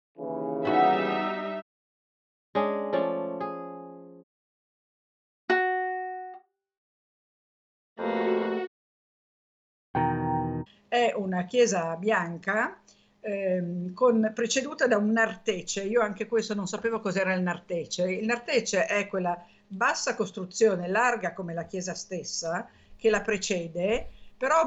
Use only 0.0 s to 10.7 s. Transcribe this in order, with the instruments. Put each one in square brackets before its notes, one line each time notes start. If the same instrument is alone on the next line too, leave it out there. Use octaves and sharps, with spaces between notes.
[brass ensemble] D#2 C#3 E3
[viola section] G3 D#4 E5 [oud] B3 F#4
[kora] G#3 C#4 D4 G#4
F3 A3 C#4 D5
G#4
[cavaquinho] F#4
[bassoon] F2 [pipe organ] A3 G4 A4 [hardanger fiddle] A#3 B4 [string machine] F#4
[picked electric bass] E2 B2 D#3 [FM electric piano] G5 A#5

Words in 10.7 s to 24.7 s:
è una chiesa bianca ehm, con- preceduta da un nartece. Io anche questo non sapevo cos'era il nartece. Il nartece è quella bassa costruzione, larga come la chiesa stessa, che la precede, però